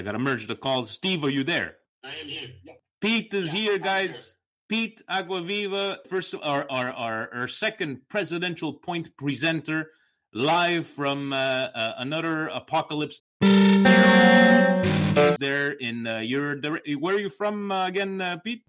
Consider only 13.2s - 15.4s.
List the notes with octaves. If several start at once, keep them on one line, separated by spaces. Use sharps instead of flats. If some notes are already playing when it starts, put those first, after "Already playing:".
G3 A4 A#4
F#3 A#3 C4
G2 D#3
D3 F3